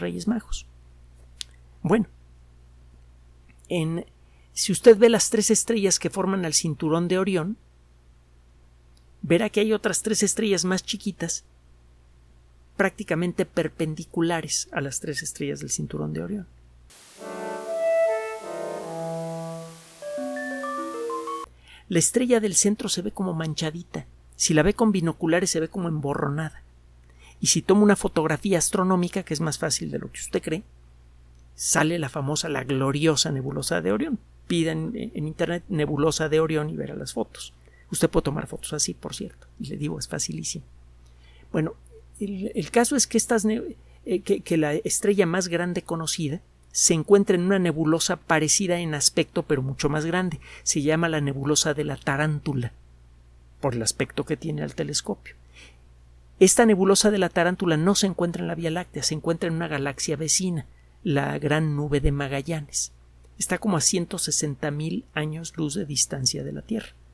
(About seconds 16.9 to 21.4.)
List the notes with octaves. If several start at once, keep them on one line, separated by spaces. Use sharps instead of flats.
F#2 D#3 F#3 G#3 A3 D4
E5
A4
E3 F3 G3 A3 D#4 F4
E3
D5
C4
A6
C#5
D6
E4
A#4
C6
C#6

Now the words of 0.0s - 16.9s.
reyes magos. Bueno, en si usted ve las tres estrellas que forman el cinturón de Orión, verá que hay otras tres estrellas más chiquitas prácticamente perpendiculares a las tres estrellas del cinturón de Orión.